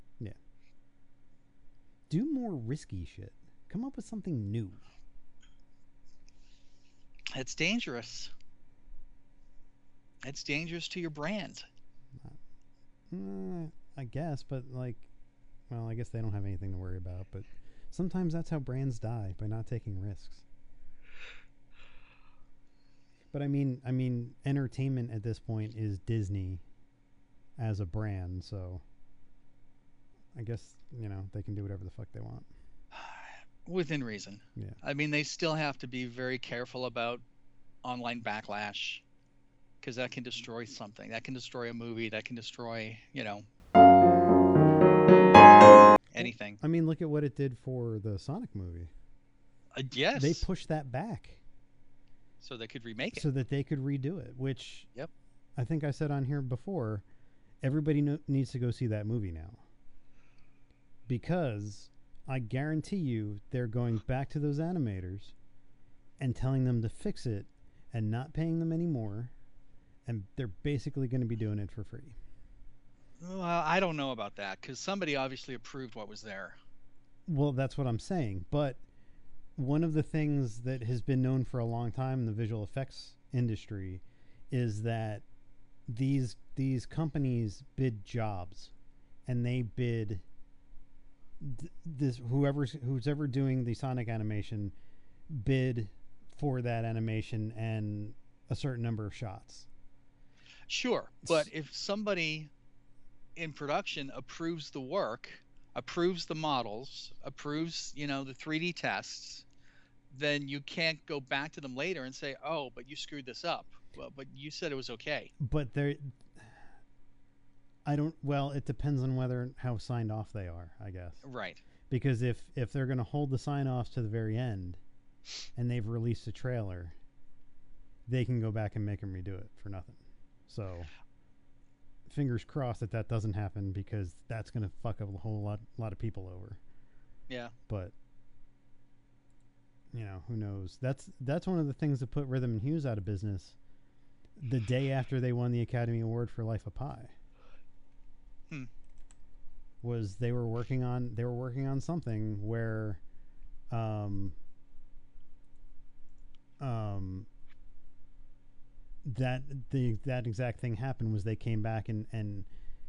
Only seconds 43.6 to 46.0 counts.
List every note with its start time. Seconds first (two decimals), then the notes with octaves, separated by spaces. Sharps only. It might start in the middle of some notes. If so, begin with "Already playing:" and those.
43.75 F#2 F5
44.02 F3
44.29 F#2
44.55 D#3
44.81 F#3
45.08 F#3
45.34 G#2 G#5
45.61 G#2 C5